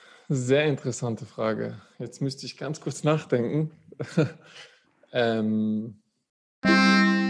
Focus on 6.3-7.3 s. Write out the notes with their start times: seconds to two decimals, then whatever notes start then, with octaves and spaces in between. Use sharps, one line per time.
6.65 G3 C4 E4